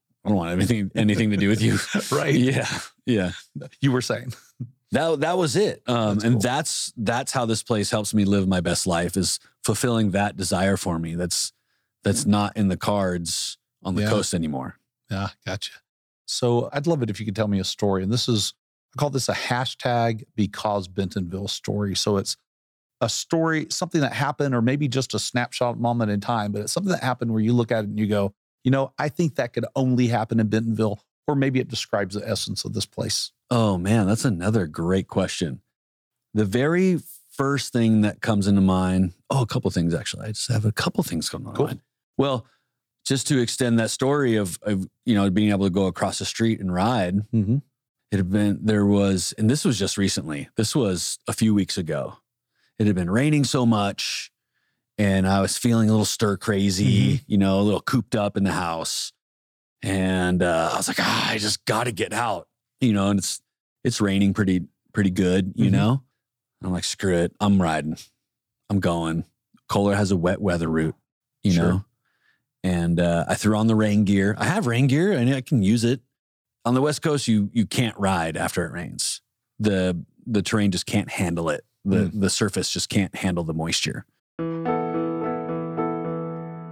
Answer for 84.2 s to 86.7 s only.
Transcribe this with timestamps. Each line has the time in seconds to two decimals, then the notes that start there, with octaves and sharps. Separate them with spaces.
84.39 E3
84.65 B3 E4 A4
84.94 E3
85.21 B3 E4 A4
85.49 E3
85.77 B3 E4 A4
86.04 E3